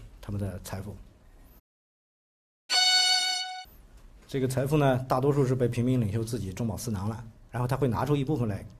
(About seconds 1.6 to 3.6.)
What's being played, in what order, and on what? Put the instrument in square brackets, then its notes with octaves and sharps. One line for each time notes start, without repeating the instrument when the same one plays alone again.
[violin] F#5 F#6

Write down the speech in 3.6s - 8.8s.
这个财富呢，大多数是被平民领袖自己中饱私囊了，然后他会拿出一部分来